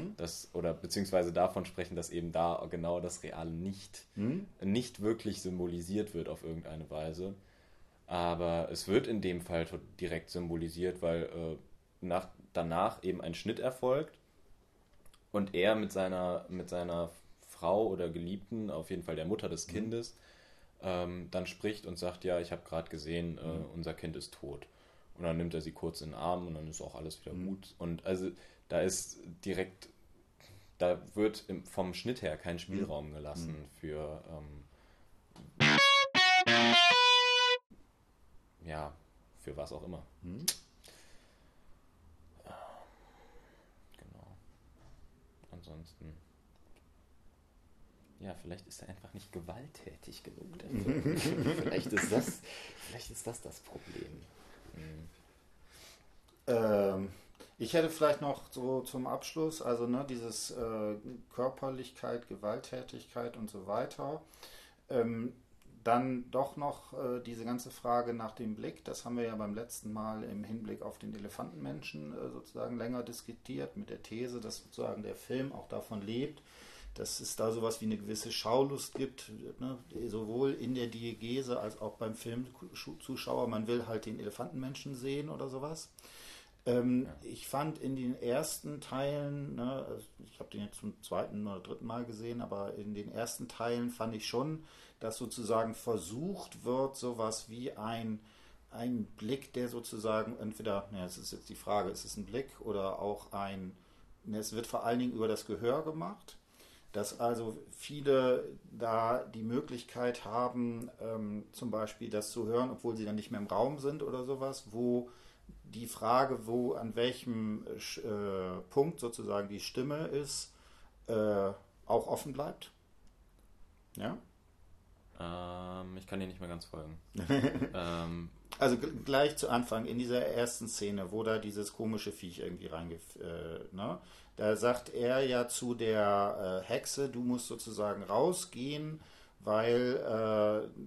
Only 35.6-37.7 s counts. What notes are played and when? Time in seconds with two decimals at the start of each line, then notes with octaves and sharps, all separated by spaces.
35.61 D2
35.78 C#5
36.16 F#4
36.47 A#2
36.73 F4
36.91 B4